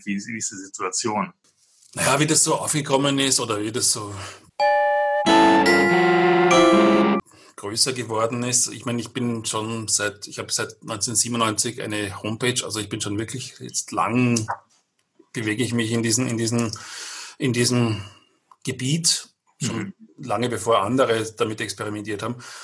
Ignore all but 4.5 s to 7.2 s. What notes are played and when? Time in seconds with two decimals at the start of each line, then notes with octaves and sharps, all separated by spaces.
4.60 D5 G#5
5.27 G2 B3 C#4 E4 A4 A5
5.66 F4 A#4 B6
5.91 F3 F#4
6.51 C4 E4 D6 D7
6.73 G3 G#3 C#4